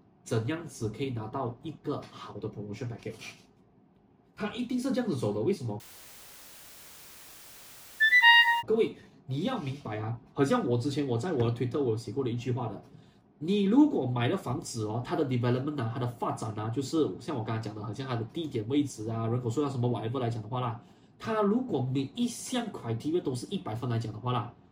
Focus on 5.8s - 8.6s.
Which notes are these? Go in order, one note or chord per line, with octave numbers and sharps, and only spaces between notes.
A6
B6
A#5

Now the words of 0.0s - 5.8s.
怎样子可以拿到一个好的 promotion package。它一定是这样子走的，为什么？